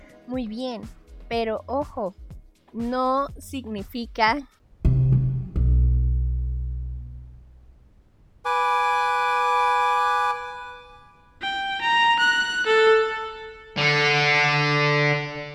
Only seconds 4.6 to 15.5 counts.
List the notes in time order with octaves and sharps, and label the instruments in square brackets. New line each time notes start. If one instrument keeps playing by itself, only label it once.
[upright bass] C3
F#3
B1
[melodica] B4 G#5 D6
[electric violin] G5
A#5
F#6
A4
[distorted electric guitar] D3 A4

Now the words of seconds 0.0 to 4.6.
muy bien. Pero ojo, no significa